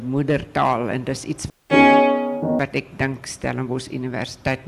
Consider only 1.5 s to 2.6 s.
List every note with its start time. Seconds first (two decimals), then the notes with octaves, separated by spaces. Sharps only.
1.71 D#3 B3 C#4 D#4 G#4 C#5
2.42 D#3 B3 D#4 C#5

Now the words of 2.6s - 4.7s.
wat ek dink Stellenbosch Universiteit